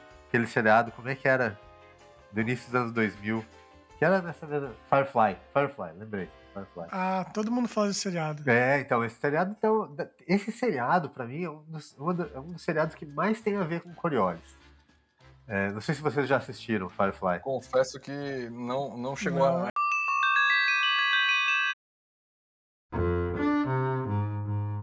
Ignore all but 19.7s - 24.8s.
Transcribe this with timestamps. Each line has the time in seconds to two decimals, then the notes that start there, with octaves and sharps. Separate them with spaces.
19.76 D6
19.92 E7
20.08 C#6
20.23 G6
20.36 G#6
20.50 B6
20.68 D#7
20.83 F#7
20.99 G#6
21.13 G6
21.29 D#7
21.48 E7
22.93 F2
23.37 D4
23.67 C3
24.08 G#2
24.46 G#2